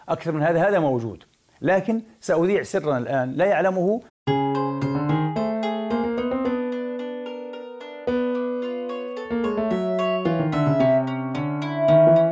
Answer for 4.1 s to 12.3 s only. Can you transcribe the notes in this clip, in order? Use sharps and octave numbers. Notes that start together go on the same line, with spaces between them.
C#3 G#4
C5
C#3 C5
D3
D#3 G#4
A3 C5
G#4
A#3 C5
A#3
B3 D#4
C4
B3 D4
D4
D4
A#4
A#4
D4
B3 D4
D4
F4
C#5
A4
A#3
G#3 C#5
A3
F#3 E5
C#5
E3 F4
D#3
D3 E5
C#3
C3 C#4
C#4
D3 C#4
E4
D#3 C#4
E3
C#4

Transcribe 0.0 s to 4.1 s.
أكثر من هذا هذا موجود. لكن سأذيع سرا الآن لا يعلمه